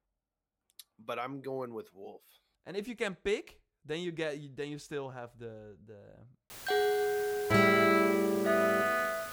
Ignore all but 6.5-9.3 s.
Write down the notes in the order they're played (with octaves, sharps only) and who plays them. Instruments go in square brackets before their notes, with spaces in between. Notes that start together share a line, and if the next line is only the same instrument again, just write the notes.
[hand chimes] G#4 F#5 G6
[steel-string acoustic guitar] A2 G3 [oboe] E4
[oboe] B3 [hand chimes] E5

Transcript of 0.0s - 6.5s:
But I'm going with wolf. And if you can pick, then you get then you still have the the